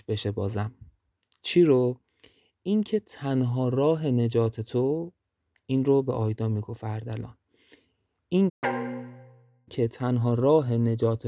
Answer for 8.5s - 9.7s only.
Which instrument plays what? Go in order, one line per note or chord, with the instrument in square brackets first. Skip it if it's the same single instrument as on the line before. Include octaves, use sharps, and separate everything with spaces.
[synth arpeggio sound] B2 A#4 C5 G5